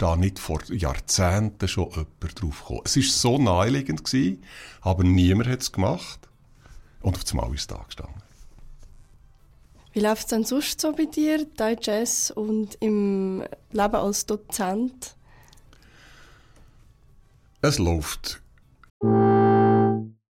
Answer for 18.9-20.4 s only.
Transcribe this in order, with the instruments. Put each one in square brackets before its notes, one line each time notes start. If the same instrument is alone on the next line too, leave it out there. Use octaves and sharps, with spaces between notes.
[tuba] A2 [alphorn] G4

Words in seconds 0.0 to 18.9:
da nicht vor Jahrzehnten schon jemand drauf gekommen? Es war so naheliegend gewesen, aber niemand hat es gemacht. Und auf einmal ist es da gestanden. Wie läuft es denn sonst so bei dir, dein Jazz und im Leben als Dozent? Es läuft